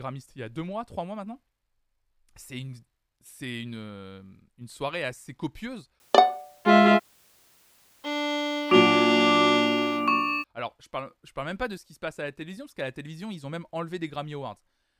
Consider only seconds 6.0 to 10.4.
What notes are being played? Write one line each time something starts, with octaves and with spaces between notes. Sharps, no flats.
D5 F#5
G#3 F4 E5
D4
A#2 F#3 D4 D6 D7 F7
C#6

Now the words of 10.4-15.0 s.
Alors, je parle, je parle même pas de ce qui se passe à la télévision, parce qu'à la télévision, ils ont même enlevé des Grammy Awards.